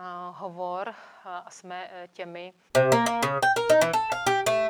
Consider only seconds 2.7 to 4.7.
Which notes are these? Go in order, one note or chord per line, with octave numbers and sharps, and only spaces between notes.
C3
A#3
A#3
C#3
G5
A#4
D#4
E3
A4
F5
G4
A3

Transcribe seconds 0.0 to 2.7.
hovor a jsme těmi,